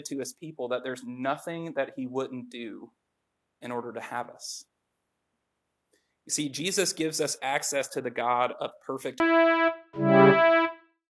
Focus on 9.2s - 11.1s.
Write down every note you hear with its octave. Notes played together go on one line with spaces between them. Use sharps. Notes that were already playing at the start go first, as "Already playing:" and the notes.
Already playing: E4
C#3 G3 E4